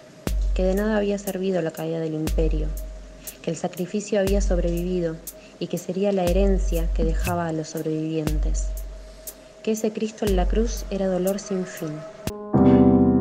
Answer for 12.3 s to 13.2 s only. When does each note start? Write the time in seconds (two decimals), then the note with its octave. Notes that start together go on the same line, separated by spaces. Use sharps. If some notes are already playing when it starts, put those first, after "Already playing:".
Already playing: G#3
12.53 E2 C3 G3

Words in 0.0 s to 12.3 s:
que de nada había servido la caída del imperio, que el sacrificio había sobrevivido y que sería la herencia que dejaba a los sobrevivientes, que ese Cristo en la cruz era dolor sin fin,